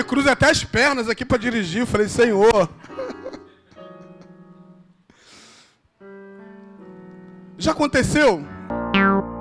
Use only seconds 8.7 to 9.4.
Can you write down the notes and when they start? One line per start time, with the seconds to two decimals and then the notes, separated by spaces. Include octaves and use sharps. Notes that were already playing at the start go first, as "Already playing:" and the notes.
Already playing: A#1 A#2 F3 A#3 D4
8.94 G3